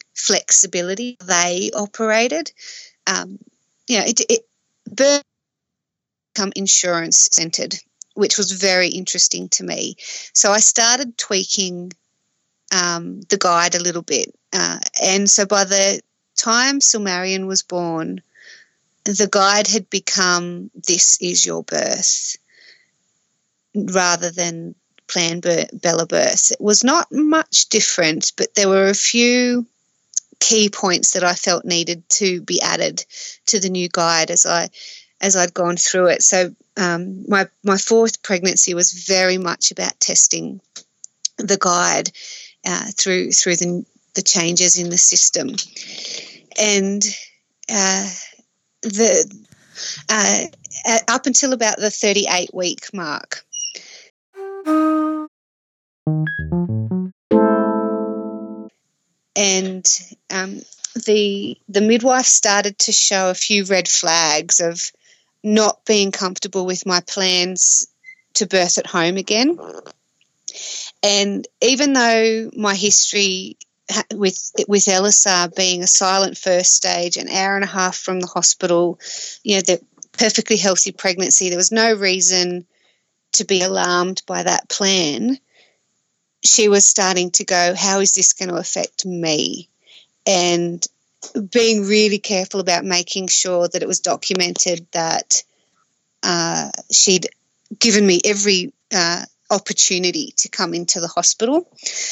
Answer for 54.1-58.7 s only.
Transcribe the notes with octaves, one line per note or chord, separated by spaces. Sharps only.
G4
D#4
D#3
G#6
D#2
F3
A2
F#3
G#3 A3 C4 E4 A4 C5